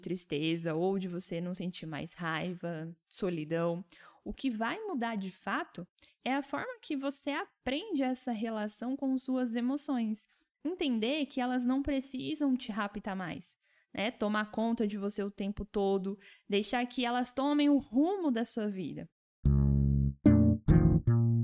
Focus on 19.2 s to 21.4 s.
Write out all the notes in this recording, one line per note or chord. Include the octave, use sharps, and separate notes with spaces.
C#2
F2 A#2 A3 D4
E1 A1 D#3 F3
A#2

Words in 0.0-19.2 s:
tristeza, ou de você não sentir mais raiva, solidão. O que vai mudar de fato é a forma que você aprende essa relação com suas emoções. Entender que elas não precisam te raptar mais. Né? Tomar conta de você o tempo todo, deixar que elas tomem o rumo da sua vida.